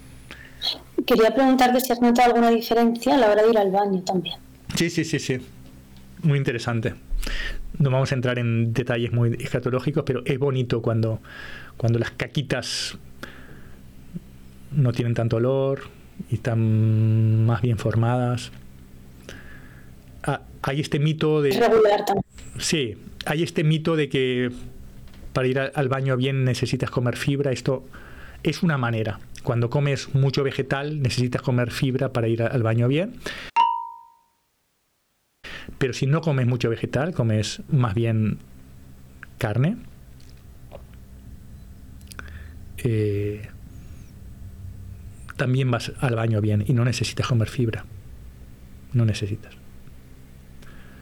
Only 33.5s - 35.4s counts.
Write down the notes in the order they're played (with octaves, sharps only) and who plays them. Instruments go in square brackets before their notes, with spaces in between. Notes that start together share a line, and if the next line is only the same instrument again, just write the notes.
[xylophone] A#5 B5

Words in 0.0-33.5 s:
Quería preguntarte si has notado alguna diferencia a la hora de ir al baño también. Sí, sí, sí, sí. Muy interesante. No vamos a entrar en detalles muy escatológicos, pero es bonito cuando, cuando las caquitas no tienen tanto olor, y están más bien formadas. Ah, hay este mito de... Regular también. Sí, hay este mito de que para ir al baño bien necesitas comer fibra. Esto es una manera. Cuando comes mucho vegetal, necesitas comer fibra para ir al baño bien,